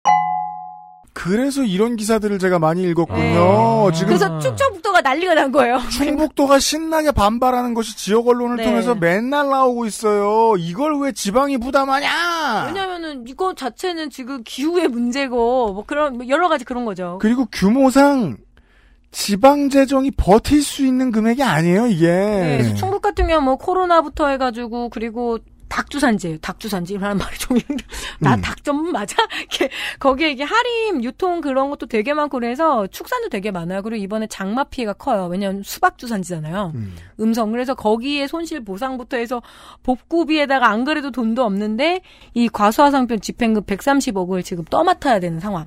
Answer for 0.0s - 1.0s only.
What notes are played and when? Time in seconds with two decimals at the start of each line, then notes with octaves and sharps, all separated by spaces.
0.05 F#5 G#5 C6